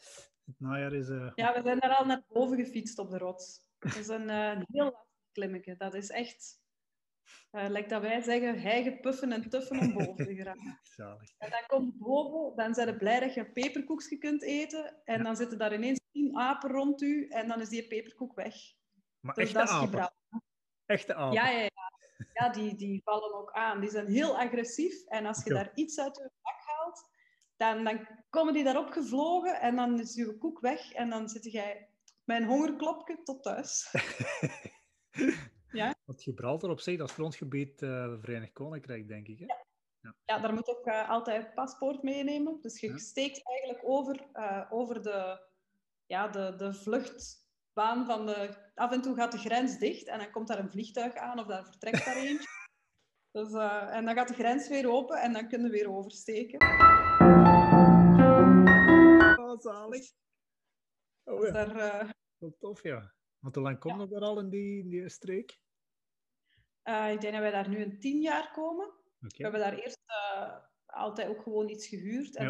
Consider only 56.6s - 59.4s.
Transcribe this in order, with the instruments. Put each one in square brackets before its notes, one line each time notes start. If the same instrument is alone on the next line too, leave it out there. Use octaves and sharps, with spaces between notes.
[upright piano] B6
E6
A#1
A5
A#1
C4
F#3
A#6
E4
F#6